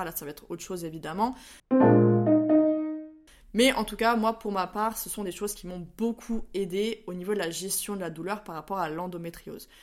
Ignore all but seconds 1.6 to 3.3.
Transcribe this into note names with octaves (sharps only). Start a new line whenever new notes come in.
C4
A#2 G#3 D4
D#4
D#4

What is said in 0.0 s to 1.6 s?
là, ça va être autre chose évidemment.